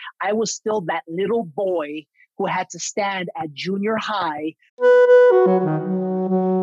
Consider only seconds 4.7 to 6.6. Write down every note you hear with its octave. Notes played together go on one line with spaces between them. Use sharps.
B4
B4
F#4
F#3
F#3
D#3
F#3
F#3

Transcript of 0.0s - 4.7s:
I was still that little boy who had to stand at junior high